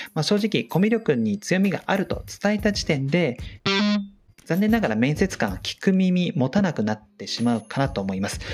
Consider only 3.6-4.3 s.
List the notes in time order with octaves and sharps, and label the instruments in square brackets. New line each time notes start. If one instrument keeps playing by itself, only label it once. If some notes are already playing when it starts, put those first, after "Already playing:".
[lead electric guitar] G3
G#3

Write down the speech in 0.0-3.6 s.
まあ、正直、コミュ力に強みがあると伝えた時点で、